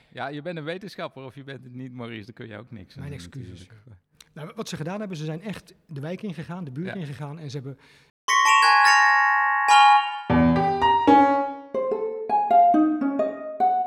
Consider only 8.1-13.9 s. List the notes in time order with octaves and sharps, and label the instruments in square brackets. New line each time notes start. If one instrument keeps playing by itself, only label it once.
[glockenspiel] C6 C#6 A#6 B6 C#7
A5 C#6 D7 E7 F7
G#5 A5 F#6 G#6 F7
F6 A6 A#6 C#7 F7
G#5 B5 C#6 F6 F7 G7
[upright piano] E2
G4
A#5
C#4
[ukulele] C5
A4
G#5
F5
D#4
C#4
D#5
F#5